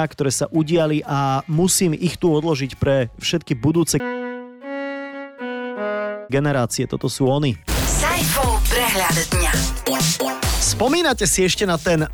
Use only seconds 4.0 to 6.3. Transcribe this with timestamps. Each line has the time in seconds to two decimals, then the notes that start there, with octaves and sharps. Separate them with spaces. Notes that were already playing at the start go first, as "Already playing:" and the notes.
Already playing: B3
4.64 C#4
5.40 B3
5.78 G#3